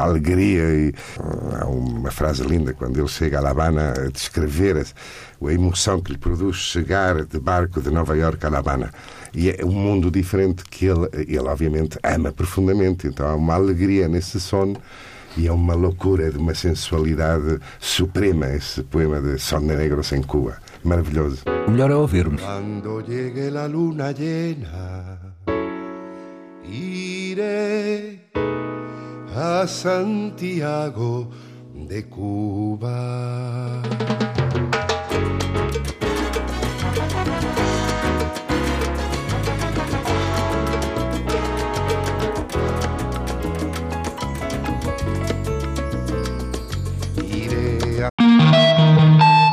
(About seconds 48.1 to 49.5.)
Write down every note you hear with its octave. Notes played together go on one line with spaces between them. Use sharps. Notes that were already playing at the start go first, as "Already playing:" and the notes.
A#3
D#3
E5
D#3
D#3
A5